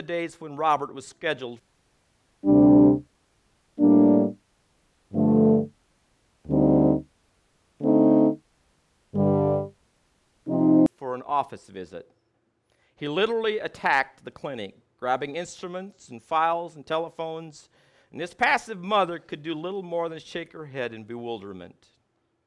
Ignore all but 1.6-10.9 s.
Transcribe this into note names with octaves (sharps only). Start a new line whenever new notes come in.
D2 C3 G3 D4
A2 G3 A#3 D4
G2 D3 F3 A3
D2 D3 G3 C4 D#4
D3 A3 C4 D#4
G2 D3 G3
C3 F3 C4 D#4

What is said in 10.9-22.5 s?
for an office visit. He literally attacked the clinic, grabbing instruments and files and telephones, and this passive mother could do little more than shake her head in bewilderment.